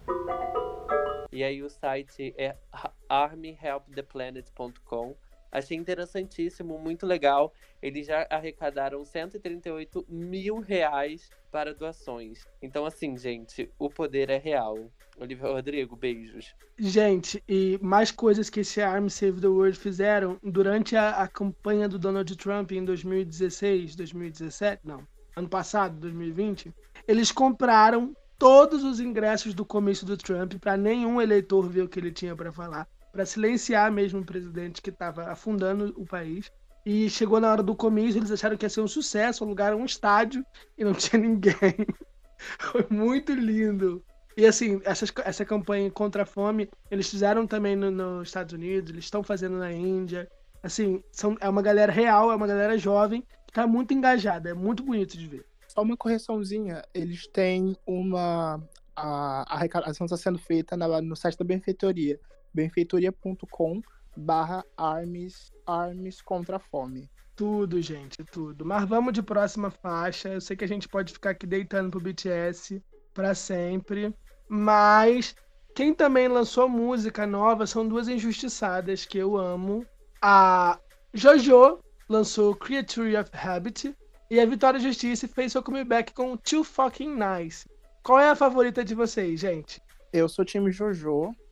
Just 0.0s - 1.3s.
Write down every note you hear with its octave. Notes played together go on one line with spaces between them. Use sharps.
F4 F#4 C5 D6 D#6
C5 F5 F#5 C6 D6
F5 F#5 C6
G#4 A4 B4 B5 C6 D#6
G#4 A4 D5 F#5 D6 E6
C6 D#6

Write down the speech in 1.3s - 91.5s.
E aí o site é armyhelptheplanet.com. Achei interessantíssimo, muito legal. Eles já arrecadaram 138 mil reais para doações. Então, assim, gente, o poder é real. Olivia Rodrigo, beijos. Gente, e mais coisas que esse Arm Save the World fizeram durante a, a campanha do Donald Trump em 2016, 2017, não, ano passado, 2020, eles compraram todos os ingressos do comício do Trump para nenhum eleitor ver o que ele tinha para falar para silenciar mesmo o presidente que estava afundando o país. E chegou na hora do comício, eles acharam que ia ser um sucesso, alugaram um estádio e não tinha ninguém. Foi muito lindo. E assim, essa, essa campanha contra a fome, eles fizeram também no, nos Estados Unidos, eles estão fazendo na Índia. Assim, são, é uma galera real, é uma galera jovem, tá muito engajada, é muito bonito de ver. Só uma correçãozinha, eles têm uma. A, a arrecadação está sendo feita na, no site da benfeitoria benfeitoria.com barra armes, armes contra a fome. Tudo, gente, tudo. Mas vamos de próxima faixa. Eu sei que a gente pode ficar aqui deitando pro BTS para sempre, mas quem também lançou música nova são duas injustiçadas que eu amo. A Jojo lançou Creature of Habit e a Vitória Justiça fez seu comeback com Too Fucking Nice. Qual é a favorita de vocês, gente? Eu sou time Jojo,